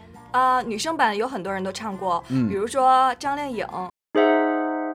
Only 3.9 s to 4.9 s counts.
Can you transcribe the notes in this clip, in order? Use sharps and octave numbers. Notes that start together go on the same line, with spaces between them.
D#4 G#4 C5 E5 F#5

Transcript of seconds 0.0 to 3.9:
啊，女生版有很多人都唱过，比如说张靓颖、